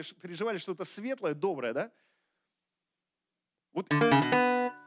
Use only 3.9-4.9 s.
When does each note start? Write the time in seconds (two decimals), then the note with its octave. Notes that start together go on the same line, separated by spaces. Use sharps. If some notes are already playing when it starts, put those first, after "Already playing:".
3.91 D3
4.01 A#3
4.11 C#3
4.22 B2
4.32 B3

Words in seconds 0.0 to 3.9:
переживали что-то светлое, доброе, да? Вот